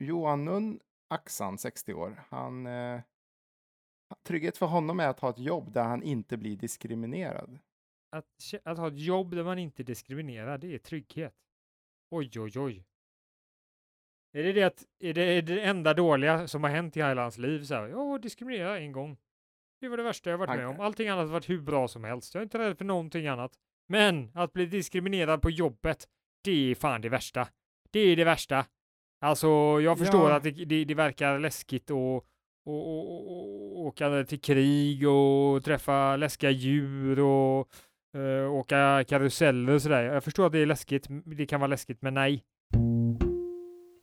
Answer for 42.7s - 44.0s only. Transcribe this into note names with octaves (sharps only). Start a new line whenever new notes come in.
A#2
F4